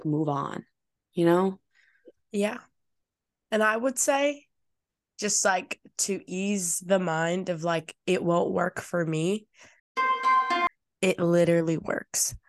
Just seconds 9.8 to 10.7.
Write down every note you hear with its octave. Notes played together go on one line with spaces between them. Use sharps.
C5
G5 C6
F4